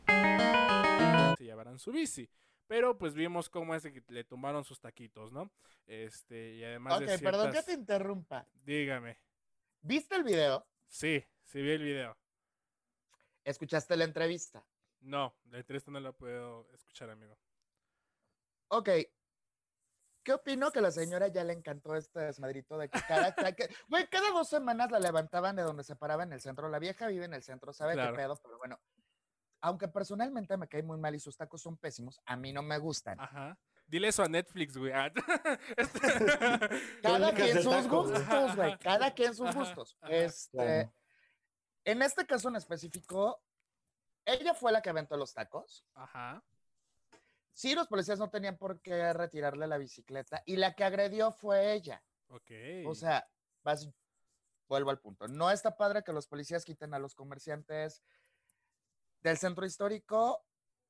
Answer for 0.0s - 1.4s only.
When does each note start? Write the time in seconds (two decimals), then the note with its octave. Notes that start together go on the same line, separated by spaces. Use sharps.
0.09 G3 G#4
0.24 D#4
0.39 G#3 A#3
0.54 B4
0.69 G3 G#4
0.84 G3 D#4
0.99 E3 A#3
1.14 C#3 B4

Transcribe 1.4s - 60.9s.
se llevaran su bici. Pero pues vimos cómo es que le tomaron sus taquitos, ¿no? Este, y además Ok, de perdón que ciertas- te interrumpa. Dígame. ¿Viste el video? Sí, sí vi el video. ¿Escuchaste la entrevista? No, la entrevista no la puedo escuchar, amigo. Ok. ¿Qué opino que la señora ya le encantó este desmadrito de que cada, cada- que- güey, cada dos semanas la levantaban de donde se paraba en el centro? La vieja vive en el centro, sabe Claro. qué pedo, pero bueno. Aunque personalmente me cae muy mal y sus tacos son pésimos, a mí no me gustan. Ajá. Dile eso a Netflix, güey. Ah, este- Cada quien sus taco. gustos, güey. Cada quien sus gustos. Este. En este caso en específico, ella fue la que aventó los tacos. Ajá. Sí, los policías no tenían por qué retirarle la bicicleta y la que agredió fue ella. Ok. O sea, vas- vuelvo al punto. No está padre que los policías quiten a los comerciantes del centro histórico.